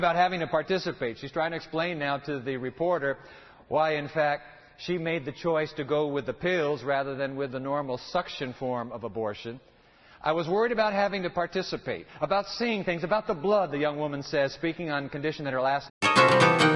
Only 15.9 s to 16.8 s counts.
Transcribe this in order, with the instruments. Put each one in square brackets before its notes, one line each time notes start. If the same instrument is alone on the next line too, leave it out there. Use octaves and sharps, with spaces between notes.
[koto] A4 A#4 C#5 D#5
C3 C#4 F4 F#4 A4 E5
C3 G3
E3 B3 G4 A4
B2 D#3 A#3 D#4 F#5 G5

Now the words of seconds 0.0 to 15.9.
about having to participate. She's trying to explain now to the reporter why, in fact, she made the choice to go with the pills rather than with the normal suction form of abortion. I was worried about having to participate, about seeing things, about the blood, the young woman says, speaking on condition that her last